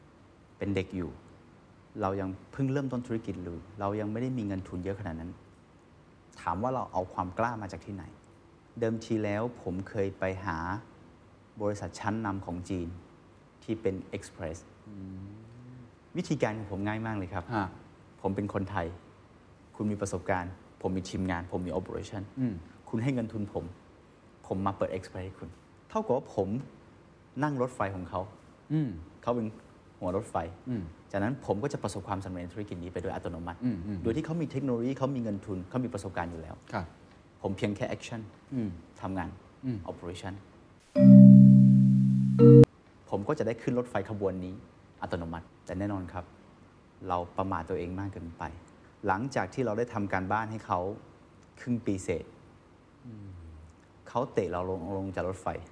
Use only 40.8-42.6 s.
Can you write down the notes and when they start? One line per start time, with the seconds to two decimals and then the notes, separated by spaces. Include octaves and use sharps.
40.95 C3 G3 C4 D5
42.39 C3 A#3 D4 A#4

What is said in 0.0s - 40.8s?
เป็นเด็กอยู่เรายังเพิ่งเริ่มต้นธุรกิจหรือเรายังไม่ได้มีเงินทุนเยอะขนาดนั้นถามว่าเราเอาความกล้ามาจากที่ไหนเดิมทีแล้วผมเคยไปหาบริษัทชั้นนำของจีน ที่เป็น Express วิธีการของผมง่ายมากเลยครับฮะผมเป็นคนไทย คุณมีประสบการณ์ ผมมีทีมงาน ผมมี operation อืม คุณให้เงินทุนผม ผมมาเปิด Express ให้คุณ เท่ากับว่าผมนั่งรถไฟของเขาอืมเขาเป็นหัวรถไฟอืมจากนั้นผมก็จะประสบความสำเร็จในธุรกิจนี้ไปโดยอัตโนมัติอืมอืมโดยที่เขามีเทคโนโลยีเขามีเงินทุนเขามีประสบการณ์อยู่แล้วครับ ผมเพียงแค่ action อืมทำงาน อืม operation